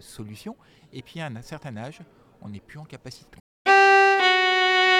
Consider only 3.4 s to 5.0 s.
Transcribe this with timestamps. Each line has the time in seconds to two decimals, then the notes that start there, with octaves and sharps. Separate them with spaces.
3.66 G4
4.21 F#4